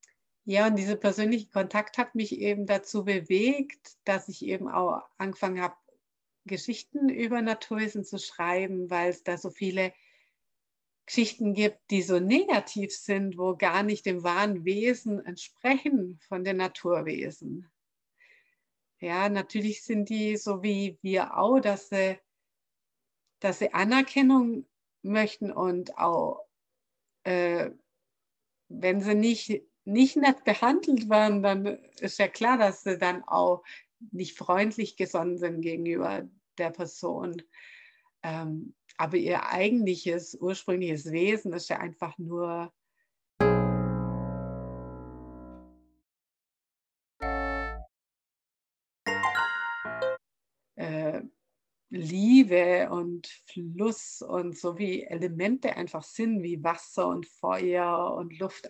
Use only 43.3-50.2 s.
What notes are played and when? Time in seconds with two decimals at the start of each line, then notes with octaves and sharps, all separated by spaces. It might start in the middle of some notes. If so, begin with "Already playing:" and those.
43.40 B1 C4 G#4
47.22 A1 C#4 A4 D#5 F5 F#5
49.06 G2 A#4 A#6 C7 F7
49.23 F#5 G5 A5 C6
49.35 A#5 F6 F#6 G#6
49.85 A#1
50.02 C5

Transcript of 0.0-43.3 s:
ja, und dieser persönliche Kontakt hat mich eben dazu bewegt, dass ich eben auch angefangen habe, Geschichten über Naturwesen zu schreiben, weil es da so viele Geschichten gibt, die so negativ sind, wo gar nicht dem wahren Wesen entsprechen von den Naturwesen. Ja, natürlich sind die so wie wir auch, dass sie, dass sie Anerkennung möchten und auch, äh, wenn sie nicht, nicht nett behandelt werden, dann ist ja klar, dass sie dann auch nicht freundlich gesonnen sind gegenüber der Person. Ähm, aber ihr eigentliches, ursprüngliches Wesen ist ja einfach nur